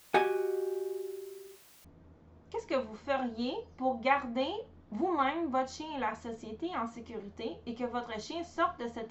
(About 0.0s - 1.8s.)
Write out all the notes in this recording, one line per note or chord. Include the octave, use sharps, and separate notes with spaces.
F#4 G4 D#5 G#5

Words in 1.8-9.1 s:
Qu'est-ce que vous feriez pour garder vous-même, votre chien et la société en sécurité et que votre chien sorte de cette